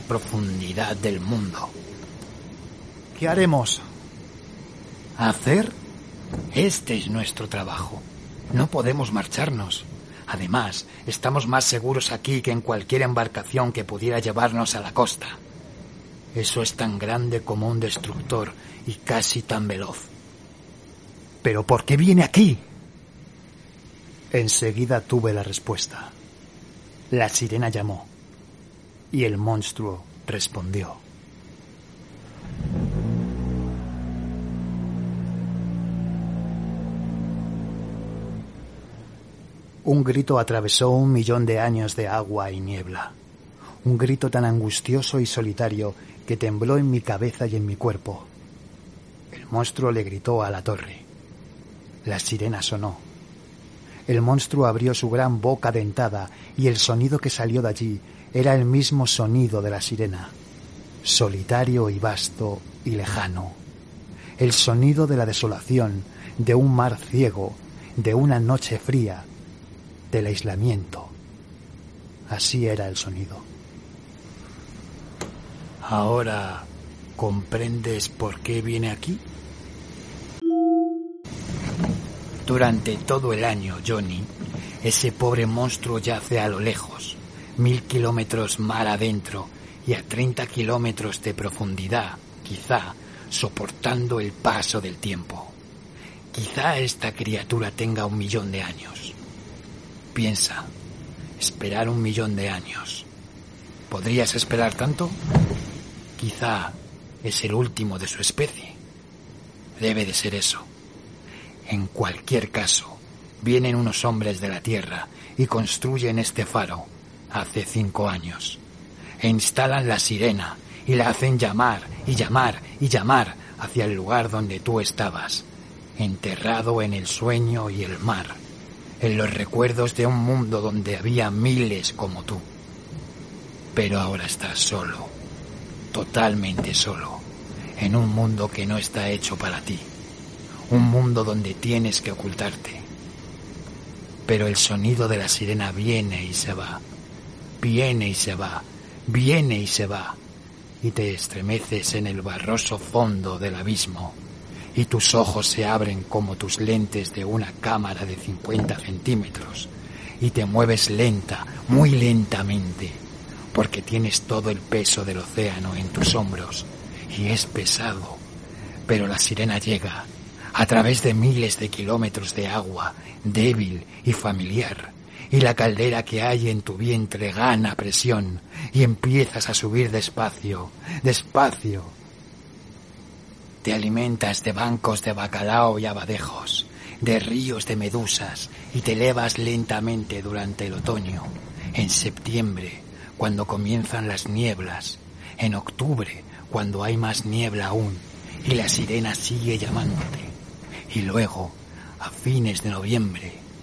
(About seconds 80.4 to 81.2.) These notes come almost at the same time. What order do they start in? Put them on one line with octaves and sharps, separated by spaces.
E4 F4 F5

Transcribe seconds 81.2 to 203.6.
Durante todo el año, Johnny, ese pobre monstruo yace a lo lejos, mil kilómetros mar adentro y a treinta kilómetros de profundidad, quizá, soportando el paso del tiempo. Quizá esta criatura tenga un millón de años. Piensa, esperar un millón de años. ¿Podrías esperar tanto? Quizá es el último de su especie. Debe de ser eso. En cualquier caso, vienen unos hombres de la Tierra y construyen este faro hace cinco años. E instalan la sirena y la hacen llamar y llamar y llamar hacia el lugar donde tú estabas, enterrado en el sueño y el mar, en los recuerdos de un mundo donde había miles como tú. Pero ahora estás solo, totalmente solo, en un mundo que no está hecho para ti, un mundo donde tienes que ocultarte. Pero el sonido de la sirena viene y se va, viene y se va, viene y se va, y te estremeces en el barroso fondo del abismo, y tus ojos se abren como tus lentes de una cámara de 50 centímetros, y te mueves lenta, muy lentamente, porque tienes todo el peso del océano en tus hombros, y es pesado, Pero la sirena llega a través de miles de kilómetros de agua, débil y familiar, y la caldera que hay en tu vientre gana presión y empiezas a subir despacio, despacio. Te alimentas de bancos de bacalao y abadejos, de ríos de medusas y te elevas lentamente durante el otoño, en septiembre, cuando comienzan las nieblas, en octubre, cuando hay más niebla aún, y la sirena sigue llamándote, y luego, a fines de noviembre,